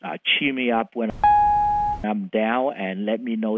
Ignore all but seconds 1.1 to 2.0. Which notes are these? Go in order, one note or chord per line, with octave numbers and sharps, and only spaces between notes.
G#5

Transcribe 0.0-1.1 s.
uh, cheer me up when